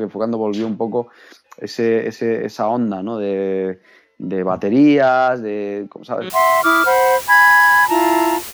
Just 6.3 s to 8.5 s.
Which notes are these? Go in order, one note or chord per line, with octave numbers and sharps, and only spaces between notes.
E5 F#5 C6
E4 D6 D#6 F6
C5 F#5 B5
G#5 B5 G#6
E4 F4 A5 A#5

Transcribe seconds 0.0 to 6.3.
Que fue cuando volvió un poco ese, ese, esa onda, ¿no? De, de baterías, de, ¿cómo sabes?